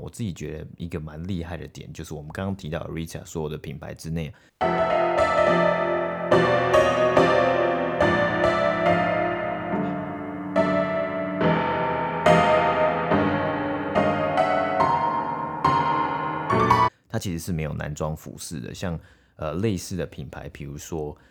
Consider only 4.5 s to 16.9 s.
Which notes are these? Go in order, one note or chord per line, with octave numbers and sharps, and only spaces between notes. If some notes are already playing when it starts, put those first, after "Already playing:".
F1 F2 C3 F3 E5 F#5
E5
D#5 F5
D5 E5
D#5
F1 F2 C3 F3 D5
E2 B2 G3 C4 F4 D5
C#5 D#5
E2 B2 G3 C4 F4 D5
A#1 G#2 F3 D5
D5 E5
A#1 G#2 F3 D#5 F5
G#1 F#2 D3
G#1 F#2 D3 D5 E5
F1 E2 C3 E3 G#3
F1 E2 C3 E3 G#3 D#5 F5
G1 G2 D#3 G#3 C#4
G1 G2 D#3 G#3 C#4 D#5 F5
E5 F#5
F1 D#2 C#3 A#5 C6
F1 D#2 C#3 A#5 C6
A#1 A#2 F#3 A3 C#6
D6
B5 C#6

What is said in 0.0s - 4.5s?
我自己觉得一个蛮厉害的点，就是我们刚刚提到 Aritzia 所有的品牌之内，